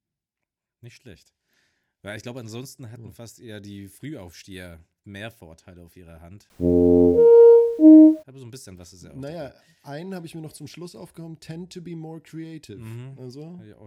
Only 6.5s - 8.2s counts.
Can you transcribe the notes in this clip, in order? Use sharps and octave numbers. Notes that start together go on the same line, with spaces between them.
F2
A#4
D#4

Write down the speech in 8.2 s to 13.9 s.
Aber so ein bisschen was ist ja auch. Naja, einen habe ich mir noch zum Schluss aufgehoben, tend to be more creative. Mhm. Also,